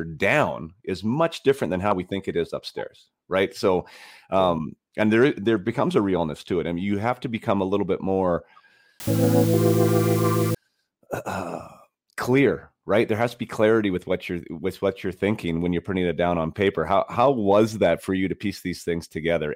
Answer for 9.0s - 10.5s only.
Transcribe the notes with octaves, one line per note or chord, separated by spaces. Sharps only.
A2 E3 C#4
C4
B3 C#4
F4 G4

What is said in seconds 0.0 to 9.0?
down is much different than how we think it is upstairs right so um and there there becomes a realness to it. I mean, you have to become a little bit more